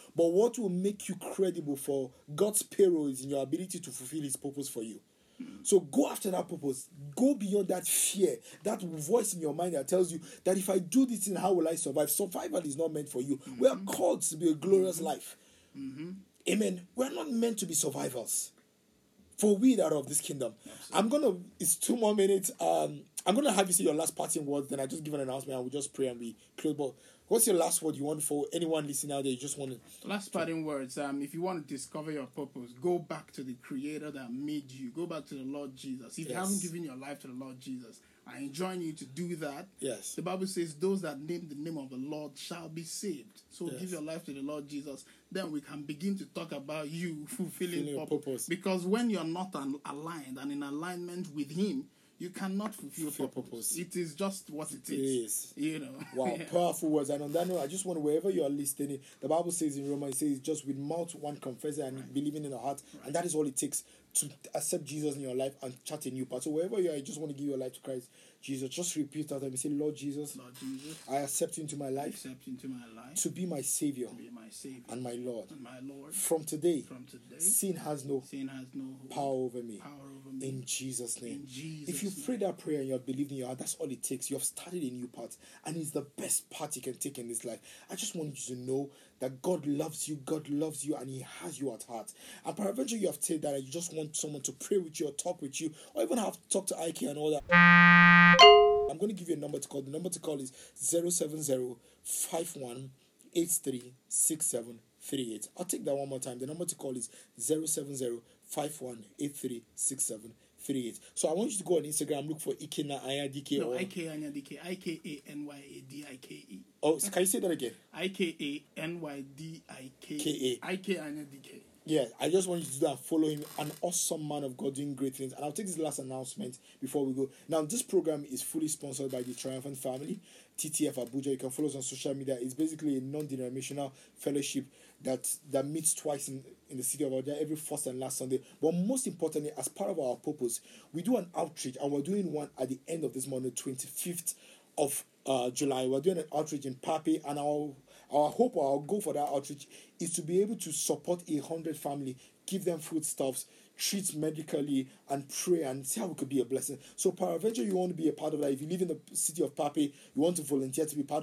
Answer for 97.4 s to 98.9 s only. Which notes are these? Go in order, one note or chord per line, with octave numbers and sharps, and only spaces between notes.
F3
G#4 F5 C6